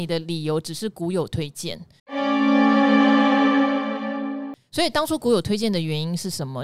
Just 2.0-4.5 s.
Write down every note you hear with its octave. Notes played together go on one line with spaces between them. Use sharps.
A3 C4 C#4 D5